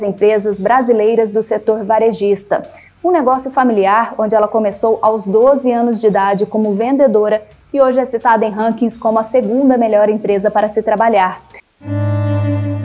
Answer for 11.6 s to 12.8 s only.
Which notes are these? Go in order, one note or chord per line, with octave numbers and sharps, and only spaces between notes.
G#2 D4